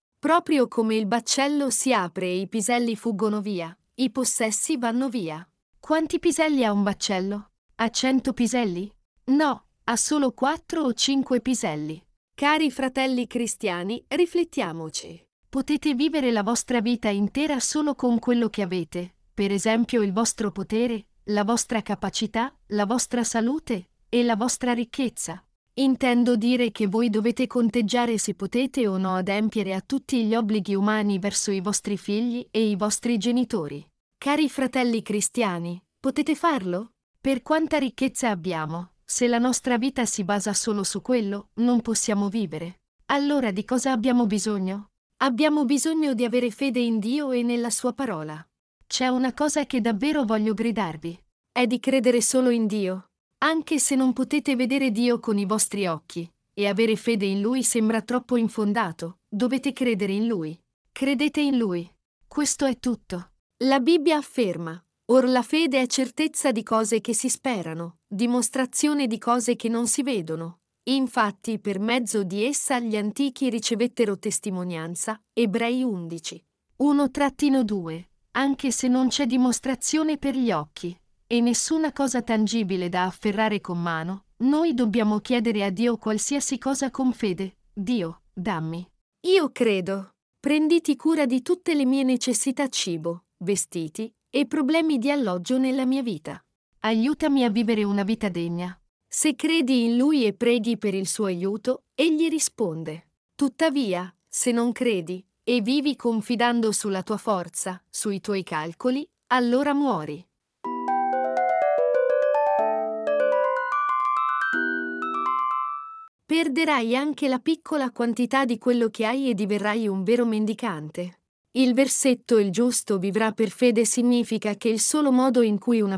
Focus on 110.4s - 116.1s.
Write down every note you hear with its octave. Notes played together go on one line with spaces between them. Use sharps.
B3 E4 G4 B5
G5
C5
E5
F#5
E5
D5
B4
C5
D5
D5
A5
G5
A3 D4 A4 E5
D5
C5
B5
C6
F#6
D6
C6
C6
D6
E6
F#6
G6
B3 E4 G4 F#6
E6
D6
C6
D6
E6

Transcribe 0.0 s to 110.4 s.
Proprio come il baccello si apre e i piselli fuggono via, i possessi vanno via. Quanti piselli ha un baccello? Ha cento piselli? No, ha solo quattro o cinque piselli. Cari fratelli cristiani, riflettiamoci. Potete vivere la vostra vita intera solo con quello che avete, per esempio il vostro potere, la vostra capacità, la vostra salute, E la vostra ricchezza? Intendo dire che voi dovete conteggiare se potete o no adempiere a tutti gli obblighi umani verso i vostri figli e i vostri genitori. Cari fratelli cristiani, potete farlo? Per quanta ricchezza abbiamo, se la nostra vita si basa solo su quello, non possiamo vivere. Allora di cosa abbiamo bisogno? Abbiamo bisogno di avere fede in Dio e nella Sua parola. C'è una cosa che davvero voglio gridarvi. È di credere solo in Dio. Anche se non potete vedere Dio con i vostri occhi, e avere fede in Lui sembra troppo infondato, dovete credere in Lui. Credete in Lui. Questo è tutto. La Bibbia afferma, Or la fede è certezza di cose che si sperano, dimostrazione di cose che non si vedono. Infatti per mezzo di essa gli antichi ricevettero testimonianza. Ebrei 11. 1-2. Anche se non c'è dimostrazione per gli occhi, e nessuna cosa tangibile da afferrare con mano, noi dobbiamo chiedere a Dio qualsiasi cosa con fede. Dio, dammi. Io credo. Prenditi cura di tutte le mie necessità cibo, vestiti e problemi di alloggio nella mia vita. Aiutami a vivere una vita degna. Se credi in Lui e preghi per il suo aiuto, Egli risponde. Tuttavia, se non credi e vivi confidando sulla tua forza, sui tuoi calcoli, allora muori.